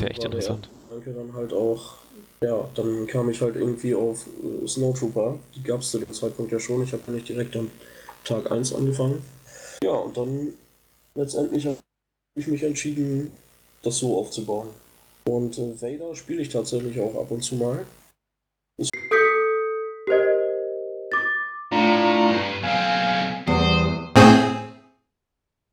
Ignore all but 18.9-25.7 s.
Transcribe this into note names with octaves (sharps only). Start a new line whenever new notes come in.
C7
A4 D#6 G6 B6 C#7
G4 A#4 C5 D#5
D6 A6
A2 D4 F4 A#5
G2
B1 C4 F5 G#5
E2 G3 C5 D#6
A2 C4 G#4